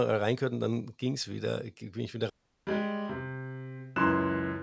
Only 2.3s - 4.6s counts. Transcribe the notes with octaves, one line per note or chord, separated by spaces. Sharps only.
G3 G#3 G4
C3
C#2 F#2 E3 C6 F#6 E7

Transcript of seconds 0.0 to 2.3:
mal reingehört und dann ging es wieder, bin ich wieder